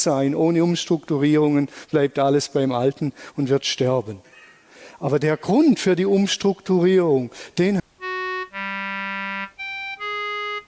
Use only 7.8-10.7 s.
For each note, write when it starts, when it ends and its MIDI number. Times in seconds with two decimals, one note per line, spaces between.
8.01 8.42 66
8.53 9.44 55
9.58 9.94 79
9.99 10.58 68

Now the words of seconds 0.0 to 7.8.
sein. Ohne Umstrukturierungen bleibt alles beim Alten und wird sterben. Aber der Grund für die Umstrukturierung, den